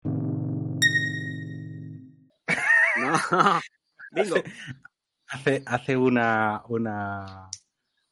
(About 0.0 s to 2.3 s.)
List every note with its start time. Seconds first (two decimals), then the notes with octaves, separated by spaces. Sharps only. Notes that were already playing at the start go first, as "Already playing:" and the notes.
0.05 A2 C3 D#3
0.82 A#6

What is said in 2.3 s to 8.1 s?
No, bingo. hace, hace una, una